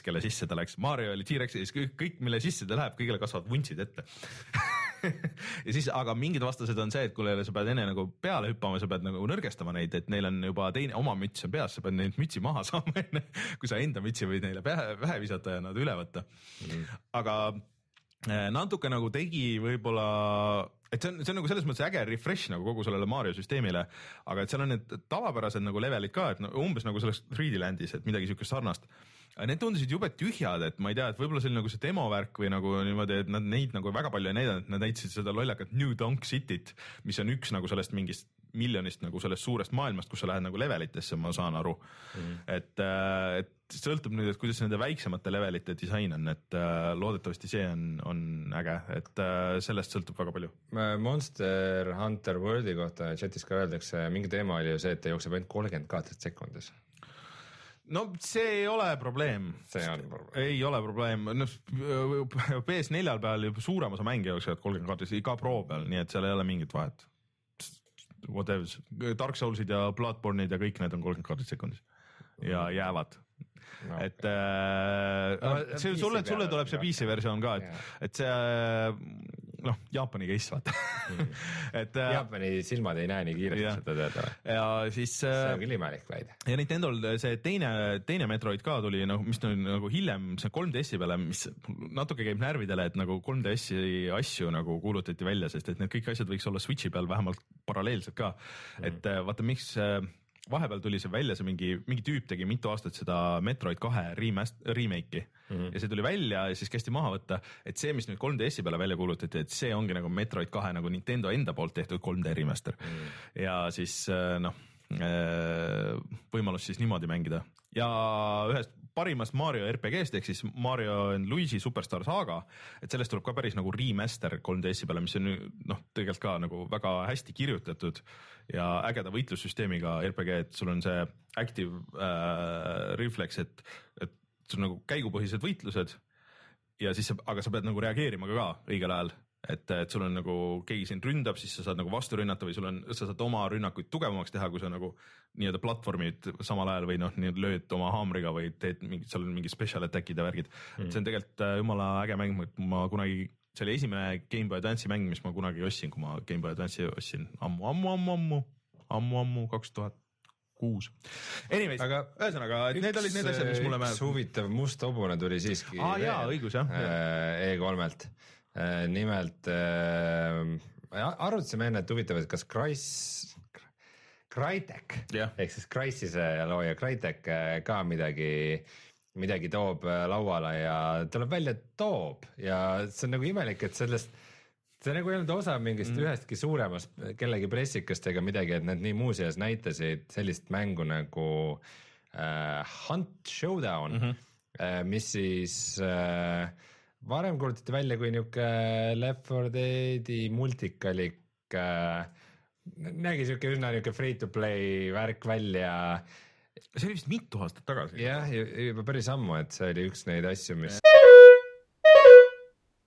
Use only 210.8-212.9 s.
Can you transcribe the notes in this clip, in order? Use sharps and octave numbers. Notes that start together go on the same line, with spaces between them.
D#5
C#5
B4
D#5
C#5
B4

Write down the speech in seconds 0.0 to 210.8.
kelle sisse ta läks, Mario oli T-Rex ja siis kõik, kõik, mille sisse ta läheb, kõigile kasvavad vuntsid ette ja siis, aga mingid vastased on see, et kuule, sa pead enne nagu peale hüppama, sa pead nagu nõrgestama neid, et neil on juba teine, oma müts on peas, sa pead neid mütsi maha saama enne, kui sa enda mütsi võid neile pähe, pähe visata ja nad üle võtta mm.. aga eh, natuke nagu tegi võib-olla, et see on, see on nagu selles mõttes äge refresh nagu kogu sellele Mario süsteemile, aga et seal on need tavapärased nagu levelid ka, et no, umbes nagu selles 3D Landis, et midagi siukest sarnast. Need tundusid jube tühjad, et ma ei tea, et võib-olla see oli nagu see demo värk või nagu niimoodi, et nad neid nagu väga palju ei näidanud, nad näitasid seda lollakat New Donk City't, mis on üks nagu sellest mingist miljonist nagu sellest suurest maailmast, kus sa lähed nagu levelitesse, ma saan aru. Mm.. et, et sõltub nüüd, et kuidas nende väiksemate levelite disain on, et äh, loodetavasti see on, on äge, et äh, sellest sõltub väga palju. Monster Hunter Worldi kohta chatis ka öeldakse, mingi teema oli ju see, et ta jookseb ainult kolmkümmend kaadrit sekundis no see ei ole probleem. see on probleem. ei ole probleem, noh PS4 peal juba suurem osa mänge jooksevad kolmkümmend kaadrit, iga pro peal, nii et seal ei ole mingit vahet. Whatever, Dark Soulsid ja Bloodborne'id ja kõik need on kolmkümmend kaadrit sekundis ja jäävad no,. et äh, no, see sulle, sulle tuleb see PC versioon ka, et, et see noh, Jaapani case vaata mm. et äh,. Jaapani silmad ei näe nii kiiresti seda tööd või? ja siis äh,. see on küll imelik väide. ja Nintendo'l see teine, teine Metroid ka tuli noh, mis tuli nagu hiljem, see 3DS-i peale, mis natuke käib närvidele, et nagu 3DS-i asju nagu kuulutati välja, sest et need kõik asjad võiks olla Switch'i peal vähemalt paralleelselt ka mm.. et äh, vaata, miks äh, vahepeal tuli see välja, see mingi, mingi tüüp tegi mitu aastat seda Metroid kahe remast-, remake'i mm -hmm. ja see tuli välja ja siis kästi maha võtta, et see, mis nüüd 3DS-i peale välja kuulutati, et see ongi nagu Metroid kahe nagu Nintendo enda poolt tehtud 3D remaster mm. -hmm. ja siis äh, noh, võimalus siis niimoodi mängida. Ja ühest parimast Mario RPG-st ehk siis Mario and Luigi Superstar Saga, et sellest tuleb ka päris nagu remaster 3DS-i peale, mis on noh, tegelikult ka nagu väga hästi kirjutatud ja ägeda võitlussüsteemiga RPG, et sul on see active äh, reflex, et, et sul nagu käigupõhised võitlused ja siis, aga sa pead nagu reageerima ka, ka õigel ajal et, et sul on nagu keegi sind ründab, siis sa saad nagu vastu rünnata või sul on, sa saad oma rünnakuid tugevamaks teha, kui sa nagu nii-öelda platvormid samal ajal või noh, nii-öelda lööd oma haamriga või teed mingid, seal on mingi special attack'id ja värgid mm.. see on tegelikult äh, jumala äge mäng, ma kunagi, see oli esimene Gameboy Advance'i mäng, mis ma kunagi ostsin, kui ma Gameboy Advance'i ostsin ammu, ammu, ammu, ammu, ammu, ammu, kaks tuhat kuus. Anyways, aga ühesõnaga, need olid need asjad, mis mulle üks huvitav must hobune tuli siiski. aa jaa, õigus jah. Äh, E3-lt Äh, nimelt äh, arutasime enne, et huvitav, et kas Krais, Crytek yeah. ehk siis Crysise looja Crytek äh, ka midagi, midagi toob äh, lauale ja tuleb välja, et toob ja see on nagu imelik, et sellest see nagu ei olnud osa mingist mm. ühestki suuremast kellegi pressikast ega midagi, et nad nii muuseas näitasid sellist mängu nagu äh, Hunt Showdown mm, -hmm. äh, mis siis äh, varem kuulutati välja kui niuke Left 4 Dead'i multikalik äh,. nägi siuke üsna niuke free to play värk välja. see oli vist mitu aastat tagasi. jah, juba päris ammu, et see oli üks neid asju, mis ja.